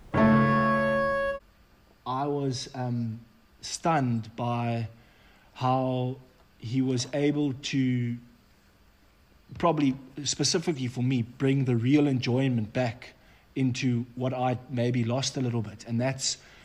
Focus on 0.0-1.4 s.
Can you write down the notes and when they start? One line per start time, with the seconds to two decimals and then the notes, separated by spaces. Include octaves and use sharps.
0.14 C#2 A3 C#5